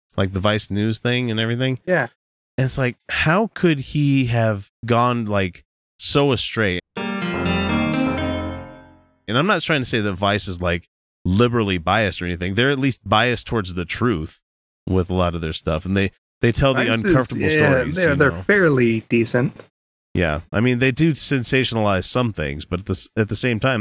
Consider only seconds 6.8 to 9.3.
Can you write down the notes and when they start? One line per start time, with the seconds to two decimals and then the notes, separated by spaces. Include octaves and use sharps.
6.97 G3 A#3
7.22 F3
7.33 F1
7.46 G3
7.69 D#3 A#3
7.94 C4
8.06 F1
8.18 D#4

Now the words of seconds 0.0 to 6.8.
like the Vice News thing and everything. Yeah. And it's like, how could he have gone like so astray?